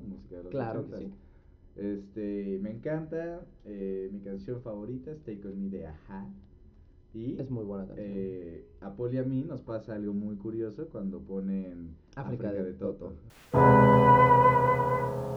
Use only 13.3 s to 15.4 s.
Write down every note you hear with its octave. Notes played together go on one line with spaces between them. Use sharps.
E1 D2 C3 G#3 D4 B4